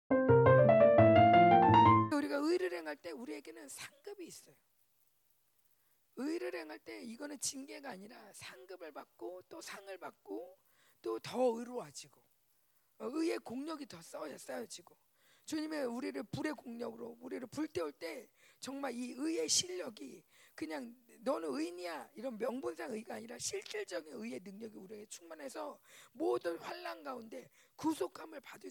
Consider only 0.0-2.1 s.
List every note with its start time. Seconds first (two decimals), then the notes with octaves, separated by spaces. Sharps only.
0.10 C4 C5
0.29 C3 A#4
0.46 C3 C5
0.58 D5
0.64 A3
0.69 E5
0.80 A#3 D5
0.98 A2 E5
1.16 A2 F5
1.33 F3 F5
1.51 A#3 G5
1.62 A5
1.68 A2
1.74 A#5
1.85 A2 C6